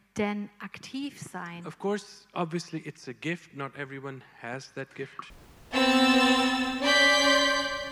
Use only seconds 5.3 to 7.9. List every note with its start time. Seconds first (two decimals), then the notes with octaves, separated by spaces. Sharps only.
5.74 B3 C4 E6 A6
6.81 C#4 D5 C6 G6 B6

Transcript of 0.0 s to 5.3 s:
denn aktiv sein? Of course, obviously, it's a gift. Not everyone has that gift.